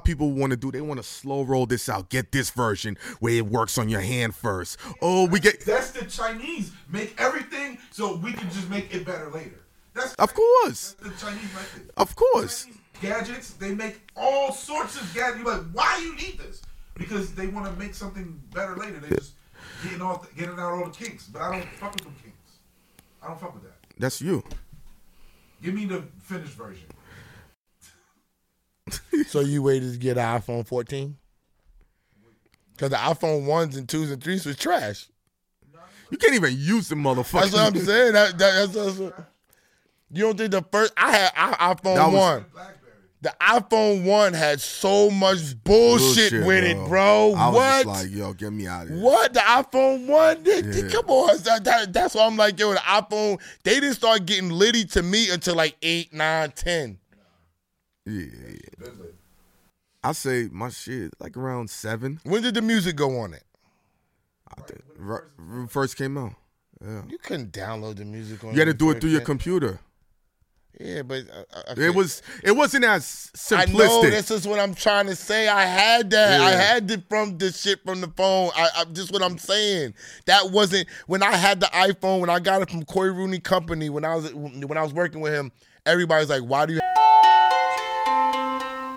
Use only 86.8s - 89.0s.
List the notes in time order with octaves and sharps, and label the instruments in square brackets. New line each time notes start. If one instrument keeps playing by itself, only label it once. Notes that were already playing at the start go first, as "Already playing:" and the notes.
Already playing: [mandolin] F#4
A4
F#4
C5
A4
C4
C4
C4